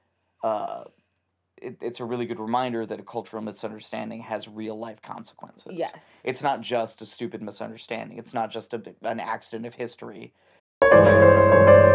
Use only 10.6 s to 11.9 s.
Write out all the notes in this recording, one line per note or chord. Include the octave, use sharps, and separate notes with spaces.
C#5
G2 E3 G#3 C5 D5
C#5
C5
C5
G2 E3 G#3 C#5
C5 D5